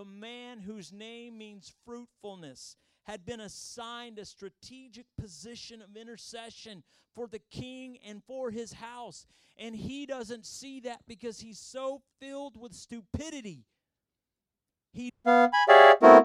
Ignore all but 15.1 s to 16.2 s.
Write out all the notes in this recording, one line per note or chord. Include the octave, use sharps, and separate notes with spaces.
B3 F5
G#5 B5
G4 G#4 C#5 D5 E5 F5
A3 B3 C4 E4 F#4 A#4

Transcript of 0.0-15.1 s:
man whose name means fruitfulness, had been assigned a strategic position of intercession for the king and for his house. And he doesn't see that because he's so filled with stupidity. He